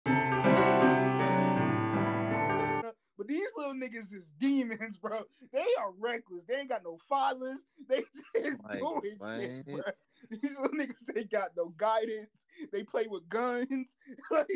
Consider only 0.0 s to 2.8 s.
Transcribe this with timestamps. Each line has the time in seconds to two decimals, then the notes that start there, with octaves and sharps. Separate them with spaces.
0.06 C3 A4
0.32 G4
0.44 G3 C4 E4
0.57 F#4
0.81 C3 G4
1.19 F#3 A3 D4
1.56 A2
1.93 G3 B3 E4
2.31 D3 A4
2.49 G4
2.59 A4